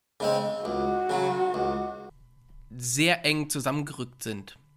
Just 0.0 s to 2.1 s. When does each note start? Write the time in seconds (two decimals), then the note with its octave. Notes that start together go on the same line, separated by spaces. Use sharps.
0.20 C#3 G#3 C4
0.65 C#2 F#4
1.10 C#3 F#3
1.54 C#2